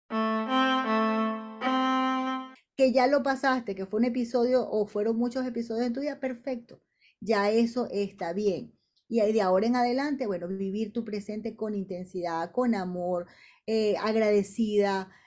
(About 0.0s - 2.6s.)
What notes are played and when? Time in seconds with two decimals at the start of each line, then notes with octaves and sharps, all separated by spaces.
0.11 A3
0.49 C4
0.87 A3
1.61 C4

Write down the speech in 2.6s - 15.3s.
que ya lo pasaste, que fue un episodio o fueron muchos episodios en tu vida, perfecto. Ya eso está bien. Y de ahora en adelante, bueno, vivir tu presente con intensidad, con amor, eh, agradecida,